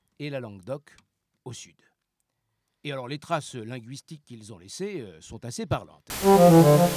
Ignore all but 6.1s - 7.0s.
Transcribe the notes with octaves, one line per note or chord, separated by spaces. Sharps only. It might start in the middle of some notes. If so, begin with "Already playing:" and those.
G3
F3
E3
D3
F3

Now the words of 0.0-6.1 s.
et la langue d'Oc au sud. Et alors les traces linguistiques qu'ils ont laissées euh, sont assez parlantes.